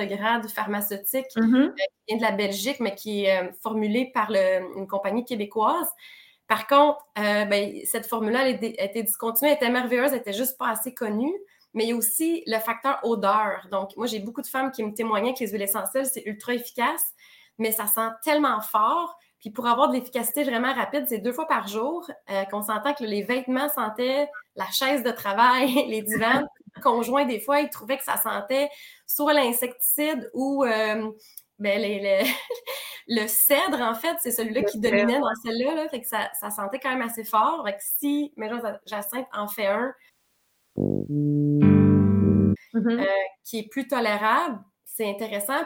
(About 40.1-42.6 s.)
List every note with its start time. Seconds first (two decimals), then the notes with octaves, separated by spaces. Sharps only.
40.76 G1
41.10 D3
41.62 G2 G3 A3
42.21 D#2